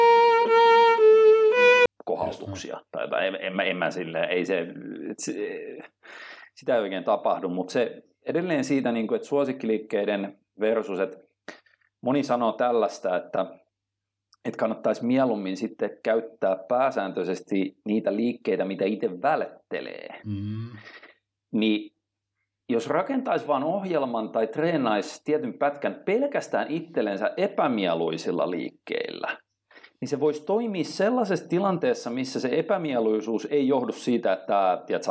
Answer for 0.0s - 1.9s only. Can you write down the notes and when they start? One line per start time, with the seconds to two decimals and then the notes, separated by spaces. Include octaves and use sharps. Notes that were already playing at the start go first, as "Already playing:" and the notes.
Already playing: A#4
0.48 A#4
1.01 A4
1.55 B4